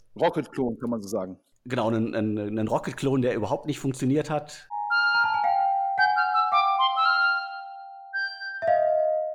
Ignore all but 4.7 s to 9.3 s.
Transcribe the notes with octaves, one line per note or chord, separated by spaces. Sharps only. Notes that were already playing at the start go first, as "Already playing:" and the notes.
Already playing: G#5 A#5
F6
A#5
A5
G#5
F5 G5
F#5 G#5 G6
F6
E6
F5 G5 D6
C6
E6
F6
G6
E5
D#5 F5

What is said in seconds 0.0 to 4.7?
Rocket-Klon, kann man so sagen. Genau, ein, ein, ein Rocket-Klon, der überhaupt nicht funktioniert hat.